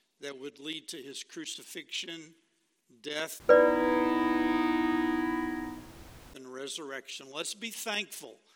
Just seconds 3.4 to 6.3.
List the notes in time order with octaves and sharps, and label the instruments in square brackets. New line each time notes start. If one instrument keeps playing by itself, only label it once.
[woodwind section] B3 D#4 E4 [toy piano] B4 D5